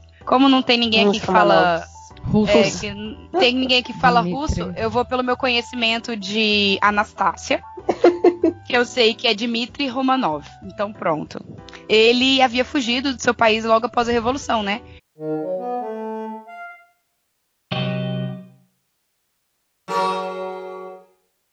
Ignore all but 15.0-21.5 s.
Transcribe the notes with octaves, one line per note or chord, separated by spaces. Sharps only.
D#3
F#3
B3
A3
F5
C3 F#3 F#4 G4 B4 D#5
F#3 G#4 A#4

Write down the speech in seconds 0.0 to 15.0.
Como não tem ninguém aqui que fala russo, é, que tem ninguém que fala russo, eu vou pelo meu conhecimento de Anastácia, que eu sei que é Dmitry Romanov. Então pronto. Ele havia fugido do seu país logo após a revolução, né?